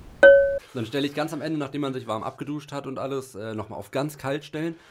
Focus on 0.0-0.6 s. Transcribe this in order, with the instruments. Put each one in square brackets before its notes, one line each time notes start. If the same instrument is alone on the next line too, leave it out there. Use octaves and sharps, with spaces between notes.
[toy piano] C#5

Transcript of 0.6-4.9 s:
Dann stelle ich ganz am Ende, nachdem man sich warm abgeduscht hat und alles, äh, nochmal auf ganz kalt stellen.